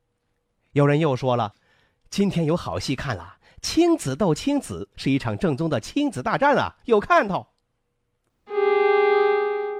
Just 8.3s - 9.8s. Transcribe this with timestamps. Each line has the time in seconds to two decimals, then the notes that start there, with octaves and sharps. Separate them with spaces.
8.50 G4 G#4